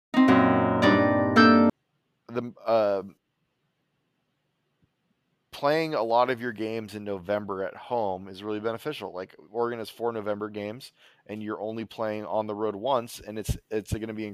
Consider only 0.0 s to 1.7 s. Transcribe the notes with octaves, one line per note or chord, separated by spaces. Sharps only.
C4 D#4
F#2 A#2
G2 D4 D#4 D5
A#3 D4 A4 E6 G6